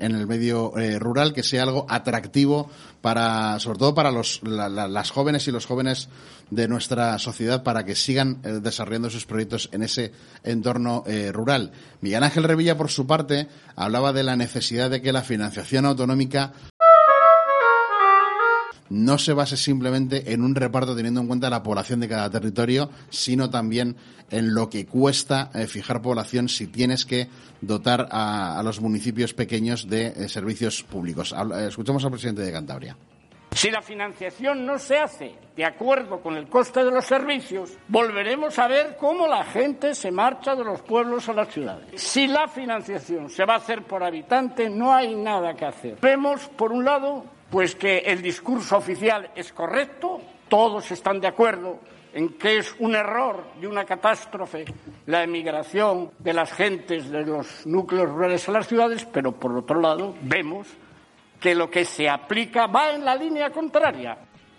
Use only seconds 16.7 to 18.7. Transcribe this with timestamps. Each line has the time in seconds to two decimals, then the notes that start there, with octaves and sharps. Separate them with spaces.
16.81 E5
16.95 D#5
17.08 C#5
17.21 E5
17.48 C#5
17.61 A#4
17.91 G#4
18.01 G4
18.20 G#4
18.40 A#4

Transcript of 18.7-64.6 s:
no se base simplemente en un reparto teniendo en cuenta la población de cada territorio, sino también en lo que cuesta eh, fijar población si tienes que dotar a, los municipios pequeños de eh, servicios públicos. Eh, escuchamos al presidente de Cantabria. Si la financiación no se hace de acuerdo con el coste de los servicios, volveremos a ver cómo la gente se marcha de los pueblos a las ciudades. Si la financiación se va a hacer por habitante, no hay nada que hacer. Vemos, por un lado, pues que el discurso oficial es correcto, todos están de acuerdo en que es un error y una catástrofe la emigración de las gentes de los núcleos rurales a las ciudades, pero por otro lado vemos que lo que se aplica va en la línea contraria.